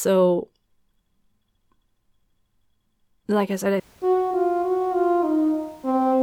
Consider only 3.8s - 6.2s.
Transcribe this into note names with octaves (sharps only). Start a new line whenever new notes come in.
F#4
F4
F#4
F4
D#4
C4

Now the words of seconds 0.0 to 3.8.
so, like I said, I